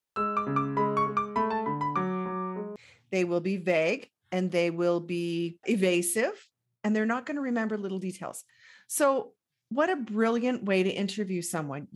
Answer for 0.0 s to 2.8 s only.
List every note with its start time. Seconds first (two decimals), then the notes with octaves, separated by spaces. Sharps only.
0.16 G#3 E6
0.37 D6
0.47 C#3
0.56 D6
0.77 G#3 B5
0.97 C#6
1.07 G#3
1.17 D6
1.36 A3 B5
1.50 A5
1.66 D3 B5
1.81 B5
1.96 F#3 D6
2.26 F#3
2.56 G#3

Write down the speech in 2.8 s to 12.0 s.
they will be vague and they will be evasive and they're not going to remember little details. So what a brilliant way to interview someone.